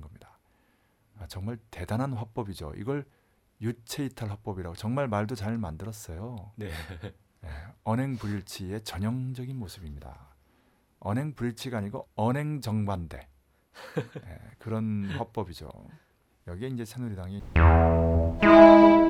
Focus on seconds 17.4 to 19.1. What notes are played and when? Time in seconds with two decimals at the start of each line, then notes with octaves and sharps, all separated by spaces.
17.56 E2
18.42 G#3 E4